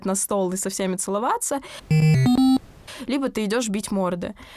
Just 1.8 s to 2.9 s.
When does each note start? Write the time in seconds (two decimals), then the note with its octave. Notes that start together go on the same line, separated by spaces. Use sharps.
1.91 D#3
2.02 D#3
2.14 C3
2.26 B3
2.38 C4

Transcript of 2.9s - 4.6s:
либо ты идешь бить морды.